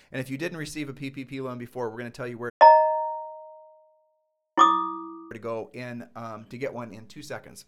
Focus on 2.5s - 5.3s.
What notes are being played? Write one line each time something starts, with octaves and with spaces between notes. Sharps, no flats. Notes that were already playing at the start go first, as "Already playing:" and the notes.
D#5 A#5
E4 D6 D#6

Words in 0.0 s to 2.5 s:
And if you didn't receive a PPP loan before, we're going to tell you where